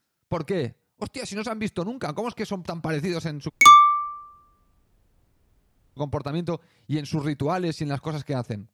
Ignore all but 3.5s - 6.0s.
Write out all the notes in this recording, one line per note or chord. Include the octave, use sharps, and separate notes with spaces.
D6 C#7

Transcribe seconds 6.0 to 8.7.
comportamiento y en sus rituales y en las cosas que hacen?